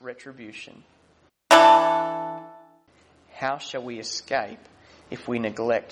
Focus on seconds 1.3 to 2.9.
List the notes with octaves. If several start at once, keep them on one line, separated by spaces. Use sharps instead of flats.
E3 D4 A4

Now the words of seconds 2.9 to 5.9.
how shall we escape if we neglect